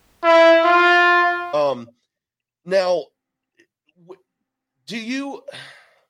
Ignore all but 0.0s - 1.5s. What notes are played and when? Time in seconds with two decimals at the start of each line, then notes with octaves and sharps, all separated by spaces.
0.24 E4
0.65 F4